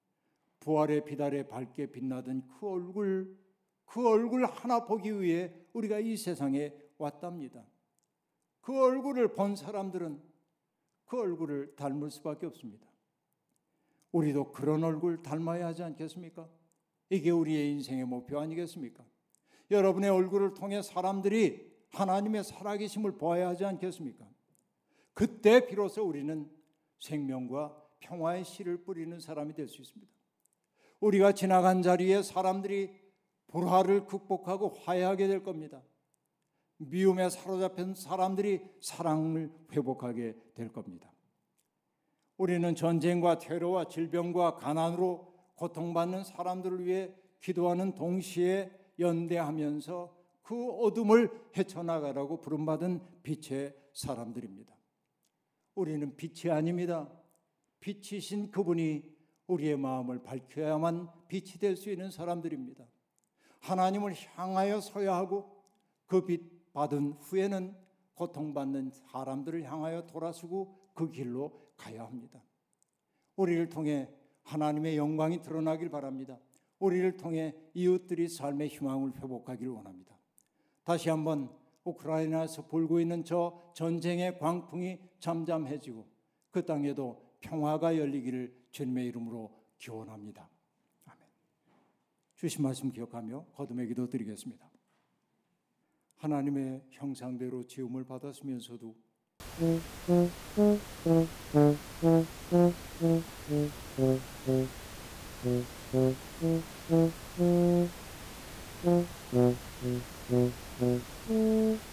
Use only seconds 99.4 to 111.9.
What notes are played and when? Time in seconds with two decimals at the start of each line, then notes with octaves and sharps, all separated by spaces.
99.60 E3
100.09 F3
100.58 G#3
101.06 E3
101.55 D3
102.03 E3
102.52 F3
103.01 E3
103.49 D3
103.98 C3
104.47 C3
105.44 B2
105.93 C3
106.42 E3
106.90 E3
107.39 F3
108.85 F3
109.34 B2
109.82 B2
110.30 B2
110.80 B2
111.28 A3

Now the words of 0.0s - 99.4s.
부활의 빛아래 밝게 빛나던 그 얼굴, 그 얼굴 하나 보기 위해 우리가 이 세상에 왔답니다. 그 얼굴을 본 사람들은 그 얼굴을 닮을 수밖에 없습니다. 우리도 그런 얼굴 닮아야 하지 않겠습니까? 이게 우리의 인생의 목표 아니겠습니까? 여러분의 얼굴을 통해 사람들이 하나님의 살아계심을 보아야 하지 않겠습니까? 그때 비로소 우리는 생명과 평화의 씨를 뿌리는 사람이 될 수 있습니다. 우리가 지나간 자리에 사람들이 불화를 극복하고 화해하게 될 겁니다. 미움에 사로잡힌 사람들이 사랑을 회복하게 될 겁니다. 우리는 전쟁과 테러와 질병과 가난으로 고통받는 사람들을 위해 기도하는 동시에 연대하면서 그 어둠을 헤쳐나가라고 부름받은 빛의 사람들입니다. 우리는 빛이 아닙니다. 빛이신 그분이 우리의 마음을 밝혀야만 빛이 될 수 있는 사람들입니다. 하나님을 향하여 서야 하고 그 빛 받은 후에는 고통받는 사람들을 향하여 돌아서고 그 길로 가야 합니다. 우리를 통해 하나님의 영광이 드러나길 바랍니다. 우리를 통해 이웃들이 삶의 희망을 회복하기를 원합니다. 다시 한번 우크라이나에서 불고 있는 저 전쟁의 광풍이 잠잠해지고 그 땅에도 평화가 열리기를 주님의 이름으로 기원합니다. 주신 말씀 기억하며 거듭의 기도 드리겠습니다. 하나님의 형상대로 지음을 받았으면서도